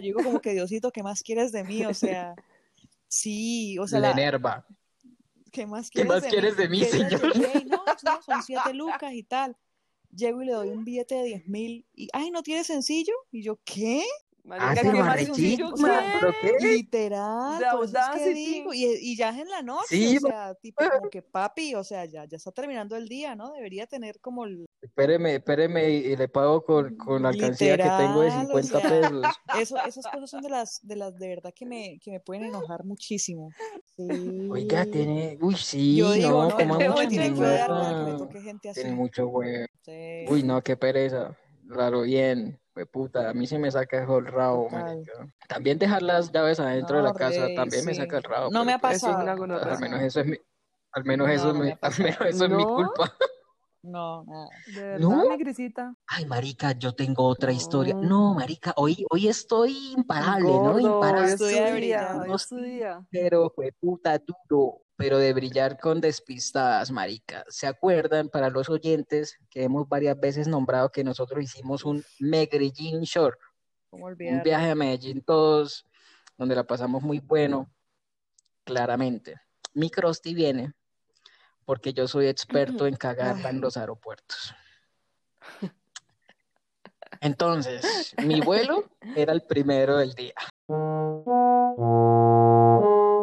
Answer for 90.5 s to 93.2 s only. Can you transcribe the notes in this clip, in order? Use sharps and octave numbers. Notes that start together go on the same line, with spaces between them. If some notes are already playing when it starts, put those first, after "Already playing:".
D#3
B3
A#2
G#3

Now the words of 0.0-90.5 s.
Yo digo como que Diosito, ¿qué más quieres de mí? O sea, sí, o sea, la- enerva. ¿qué más ¿Qué quieres más de quieres de mí, Que ella señor? llegue y, no, no, son siete lucas y tal. Llego y le doy un billete de 10 mil y, ay, ¿no tiene sencillo? Y yo, ¿qué? Ah, Marica, pero ¿qué más ¿pero qué? Literal, De por eso es que Audacity. digo, y, y ya es en la noche, Sí, o sea, tipo como que papi, o sea, ya, ya está terminando el día, ¿no? Debería tener como el- Espéreme, espéreme y, y le pago con, con la alcancía que tengo de Literal, 50 o sea. pesos. eso, esas cosas son de las, de las de verdad que me, que me pueden enojar muchísimo. Sí. Oiga, tiene. Uy, sí, Yo digo, no, no, ¿cómo me mucha tiene que gente así? Tiene mucho huevo. Sí. Uy, no, qué pereza. Claro, bien. Fue puta, a mí sí me saca el rabo. También dejar las llaves adentro de No, la casa rey, también me sí. saca el rabo. No me ha pues, Eso es pasado. una al menos eso es mi, al menos No, eso es no mi, me al menos eso es mi No. culpa. No, nada. De verdad, ¿No? mi grisita. Ay, marica, yo tengo otra No. historia. No, marica, hoy, hoy estoy imparable, ¿no? Gordo, Imparable. hoy es tu Estudia de día, brillar. hoy es tu día. Pero fue puta duro, pero de brillar con despistadas, marica. ¿Se acuerdan para los oyentes que hemos varias veces nombrado que nosotros hicimos un Medellín Shore, ¿Cómo un viaje a Medellín todos, donde la pasamos muy bueno, claramente. Mi Krusty viene porque yo soy experto en cagarla en los aeropuertos. Entonces, mi vuelo era el primero del día.